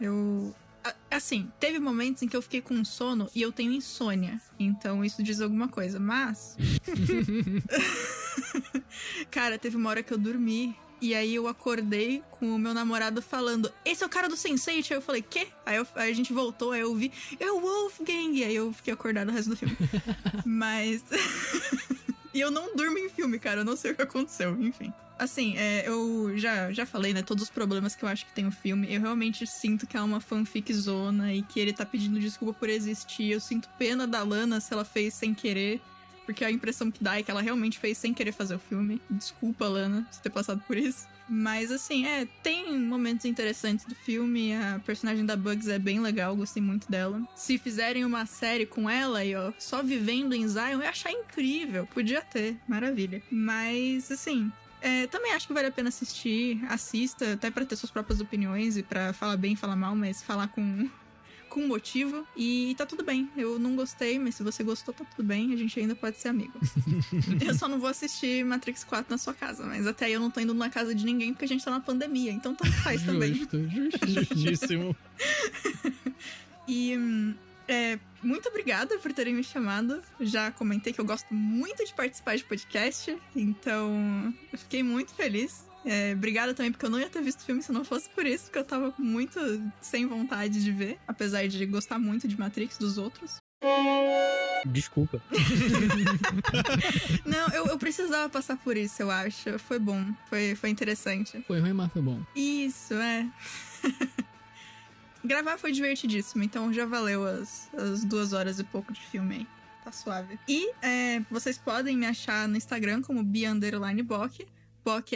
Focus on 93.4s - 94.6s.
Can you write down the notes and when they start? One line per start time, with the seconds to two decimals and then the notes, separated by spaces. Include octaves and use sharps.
93.63 C#4
94.10 F#5